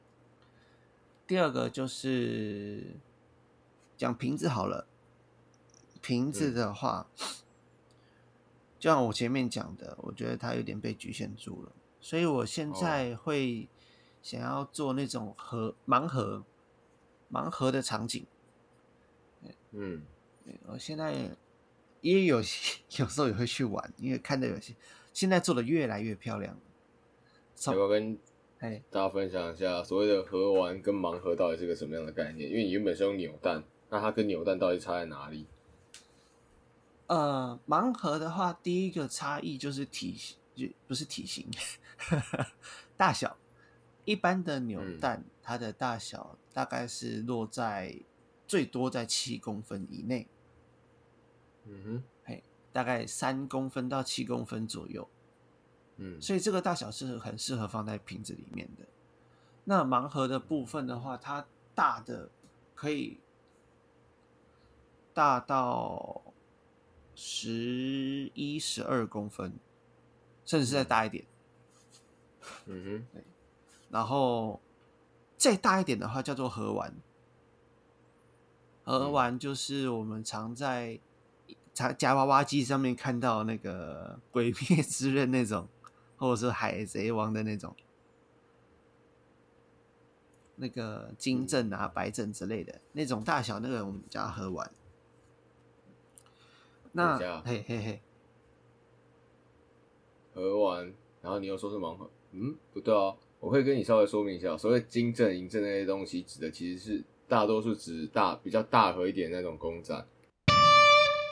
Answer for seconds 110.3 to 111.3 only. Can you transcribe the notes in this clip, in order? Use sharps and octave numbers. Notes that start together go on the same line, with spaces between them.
D5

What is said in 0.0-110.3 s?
第二个就是讲瓶子好了，瓶子的话，就像我前面讲的，我觉得它有点被局限住了，所以我现在会想要做那种盒盲盒盲盒的场景。嗯，我现在也有些有时候也会去玩，因为看到有些现在做的越来越漂亮。要不要跟哎，大家分享一下所谓的盒玩跟盲盒到底是个什么样的概念？因为你原本是用扭蛋，那它跟扭蛋到底差在哪里？呃，盲盒的话，第一个差异就是体型就不是体型，大小。一般的扭蛋，它的大小大概是落在最多在七公分以内。嗯哼，嘿，大概三公分到七公分左右。嗯，所以这个大小是很适合放在瓶子里面的。那盲盒的部分的话，它大的可以大到十一、十二公分，甚至是再大一点。嗯哼，对。然后再大一点的话，叫做盒丸。盒丸就是我们常在夹夹娃娃机上面看到那个《鬼灭之刃》那种。或者是海贼王的那种，那个金正啊、白正之类的那种大小，那个我们叫盒丸。那嘿嘿嘿，盒丸，然后你又说是盲盒，嗯，不对啊，我会跟你稍微说明一下，所谓金正、银正那些东西，指的其实是大多数指大比较大盒一点那种公仔。